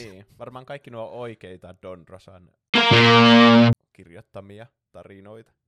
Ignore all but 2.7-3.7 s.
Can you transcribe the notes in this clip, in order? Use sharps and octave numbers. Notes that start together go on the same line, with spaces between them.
A#3 A#4
A#2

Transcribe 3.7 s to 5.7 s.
kirjoittamia tarinoita.